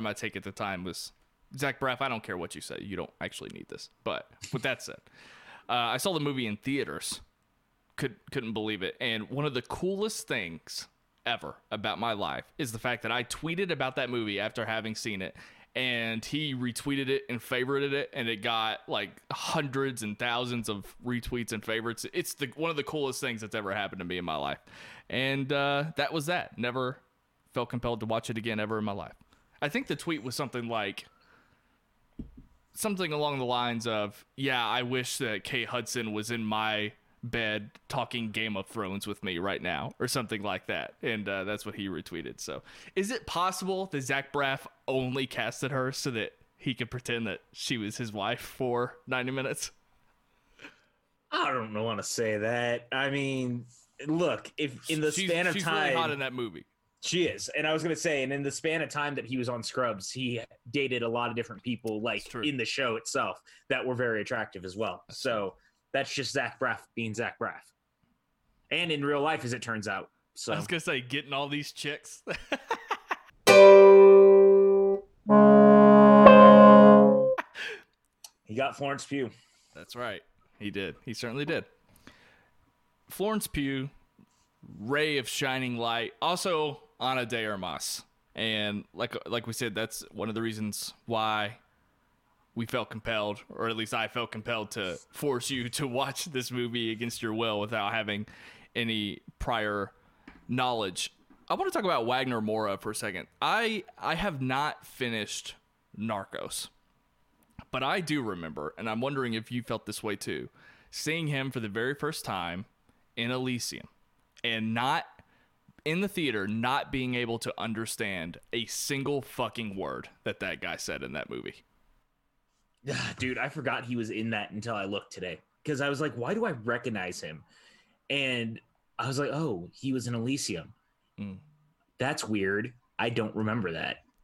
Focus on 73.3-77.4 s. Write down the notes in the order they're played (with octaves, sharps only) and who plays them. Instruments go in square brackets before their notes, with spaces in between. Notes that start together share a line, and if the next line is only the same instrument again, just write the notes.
[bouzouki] G3 G4 B4 C5
[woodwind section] C#3 G#3
[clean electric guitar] C5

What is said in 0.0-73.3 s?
of my take at the time was Zach Braff. I don't care what you say. You don't actually need this. But with that said, uh, I saw the movie in theaters. Could couldn't believe it. And one of the coolest things ever about my life is the fact that I tweeted about that movie after having seen it. And he retweeted it and favorited it, and it got like hundreds and thousands of retweets and favorites. It's the one of the coolest things that's ever happened to me in my life, and uh, that was that. Never felt compelled to watch it again ever in my life. I think the tweet was something like something along the lines of, "Yeah, I wish that Kate Hudson was in my bed talking Game of Thrones with me right now," or something like that. And uh, that's what he retweeted. So, is it possible that Zach Braff only casted her so that he could pretend that she was his wife for ninety minutes? I don't want to say that. I mean, look, if in the she's, span of she's time, really hot in that movie. She is. And I was going to say, and in the span of time that he was on Scrubs, he dated a lot of different people, like in the show itself, that were very attractive as well. so that's just Zach Braff being Zach Braff. And in real life, as it turns out. So I was gonna say getting all these chicks.